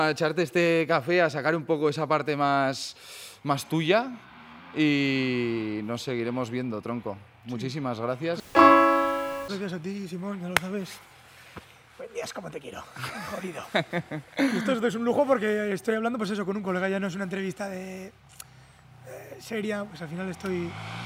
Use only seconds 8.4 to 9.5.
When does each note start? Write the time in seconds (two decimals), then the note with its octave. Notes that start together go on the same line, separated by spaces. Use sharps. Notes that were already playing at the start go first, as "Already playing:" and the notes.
8.55 C#4 E4 C6 C#6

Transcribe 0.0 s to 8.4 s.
a echarte este café, a sacar un poco esa parte más, más tuya. Y nos seguiremos viendo, tronco. Muchísimas gracias.